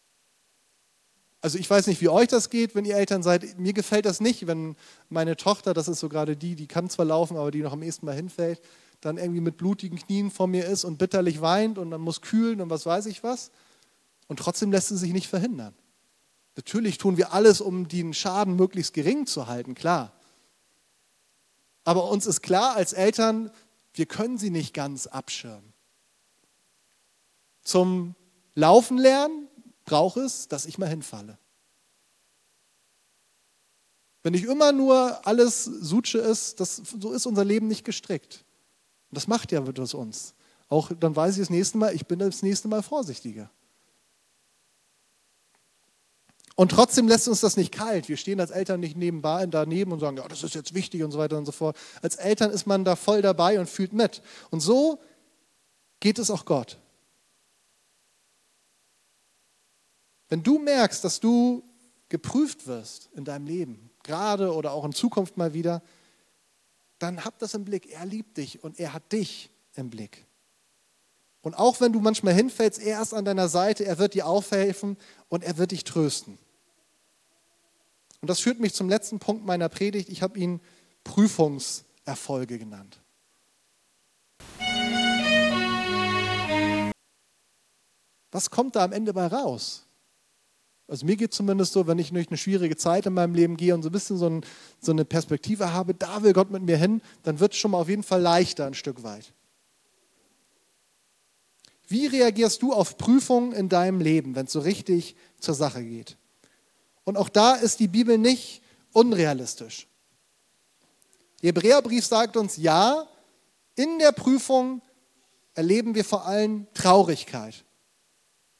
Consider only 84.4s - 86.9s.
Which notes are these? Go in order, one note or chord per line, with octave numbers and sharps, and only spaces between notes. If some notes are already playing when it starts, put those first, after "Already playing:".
A#2 G#3 F#5
F#5
A#2 F#3 D#5
F#4
G#2 G#3
G#2 G#3 D#4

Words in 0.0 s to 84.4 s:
Also ich weiß nicht, wie euch das geht, wenn ihr Eltern seid. Mir gefällt das nicht, wenn meine Tochter, das ist so gerade die, die kann zwar laufen, aber die noch am ehesten mal hinfällt, dann irgendwie mit blutigen Knien vor mir ist und bitterlich weint und dann muss kühlen und was weiß ich was. Und trotzdem lässt sie sich nicht verhindern. Natürlich tun wir alles, um den Schaden möglichst gering zu halten, klar. Aber uns ist klar als Eltern, wir können sie nicht ganz abschirmen. Zum Laufen lernen brauche es, dass ich mal hinfalle. Wenn nicht immer nur alles Sutsche ist, das, so ist unser Leben nicht gestrickt. Und das macht ja das uns. Auch dann weiß ich das nächste Mal, ich bin das nächste Mal vorsichtiger. Und trotzdem lässt uns das nicht kalt. Wir stehen als Eltern nicht nebenbei daneben und sagen, ja, das ist jetzt wichtig und so weiter und so fort. Als Eltern ist man da voll dabei und fühlt mit. Und so geht es auch Gott. Wenn du merkst, dass du geprüft wirst in deinem Leben, gerade oder auch in Zukunft mal wieder, dann hab das im Blick. Er liebt dich und er hat dich im Blick. Und auch wenn du manchmal hinfällst, er ist an deiner Seite, er wird dir aufhelfen und er wird dich trösten. Und das führt mich zum letzten Punkt meiner Predigt. Ich habe ihn Prüfungserfolge genannt.